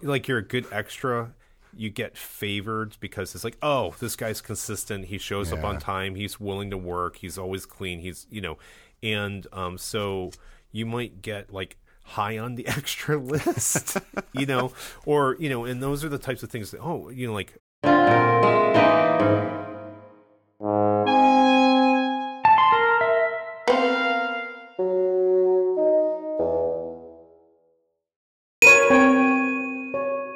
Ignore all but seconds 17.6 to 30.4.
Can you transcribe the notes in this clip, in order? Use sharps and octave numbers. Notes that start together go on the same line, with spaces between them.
D3 C4 F4
A#2 A#4
G#3 E5
E3 A#3 D#4 B4
G#2
G#2
C4 G#5
A5
C6
A#4
E5
B3 C4 A#4 F5
F#3
D#4
E2
A#4 B4 C#5 D#7
C4 C#5 G5
C#5